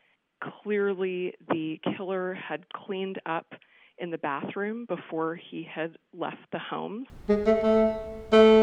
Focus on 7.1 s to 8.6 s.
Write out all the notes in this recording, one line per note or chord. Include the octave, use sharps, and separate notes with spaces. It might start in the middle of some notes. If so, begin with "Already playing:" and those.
G#3
A3
A3
A3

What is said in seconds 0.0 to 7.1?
clearly the killer had cleaned up in the bathroom before he had left the home.